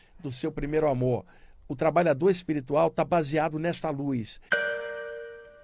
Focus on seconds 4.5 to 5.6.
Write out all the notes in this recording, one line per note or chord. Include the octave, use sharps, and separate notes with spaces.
A#4 D5 F#6 G6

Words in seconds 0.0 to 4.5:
do seu primeiro amor. O trabalhador espiritual está baseado nesta luz.